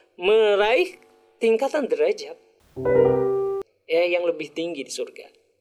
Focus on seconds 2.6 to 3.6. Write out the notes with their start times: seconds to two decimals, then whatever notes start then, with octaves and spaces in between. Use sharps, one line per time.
2.76 C3
2.85 B4
2.95 C3 A#4
3.05 G4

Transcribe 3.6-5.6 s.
ya yang lebih tinggi di surga